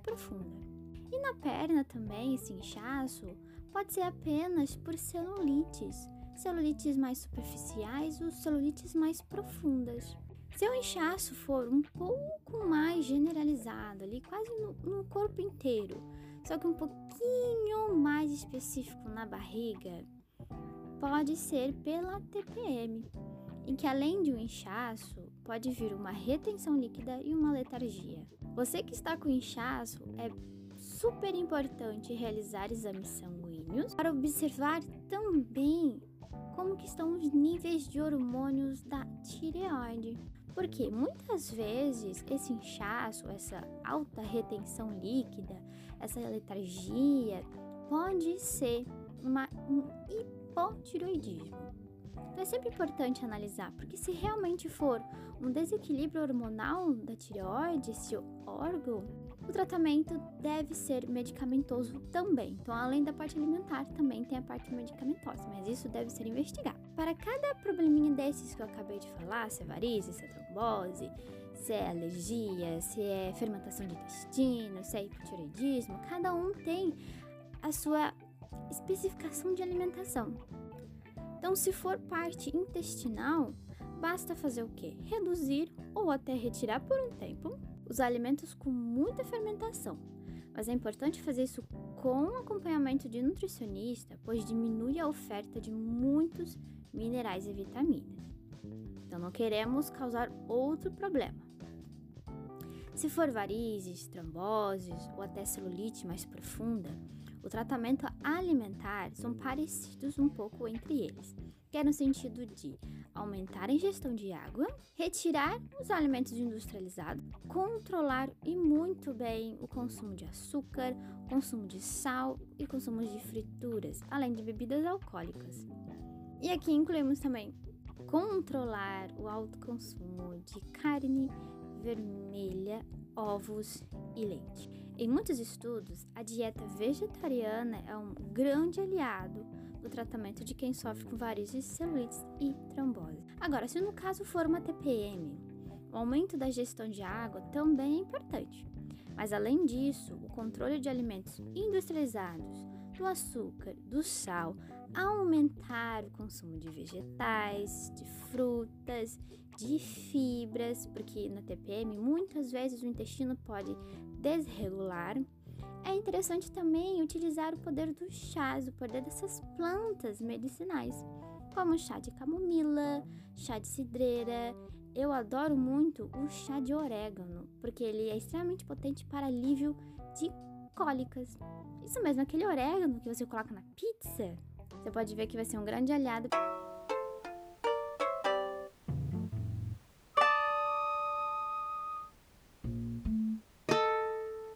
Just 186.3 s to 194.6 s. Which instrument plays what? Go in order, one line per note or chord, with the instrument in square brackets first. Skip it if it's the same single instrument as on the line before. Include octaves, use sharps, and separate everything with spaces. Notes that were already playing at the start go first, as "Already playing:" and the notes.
[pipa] F#3 E4 C#5 E5
A4 C5
F4
A#4 D5
C5 C#5 E5
G3 C4 G4 D5
[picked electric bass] E2 A#2 C#3 E3
G2 F3 A3
F1 A2
[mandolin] D5 A5 [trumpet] D#6
[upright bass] A#1
A3
[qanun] A4 D#5